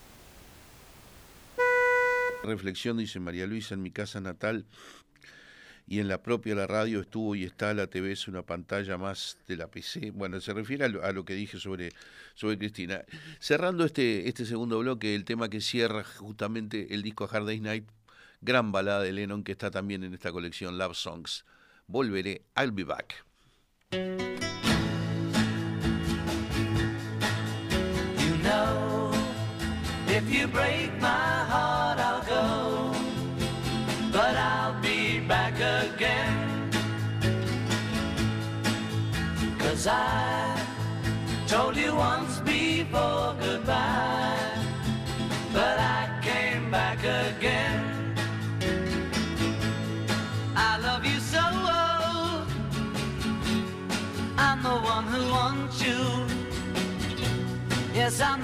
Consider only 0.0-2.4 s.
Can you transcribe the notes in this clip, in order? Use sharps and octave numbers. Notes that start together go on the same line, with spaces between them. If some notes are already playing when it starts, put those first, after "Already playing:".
B4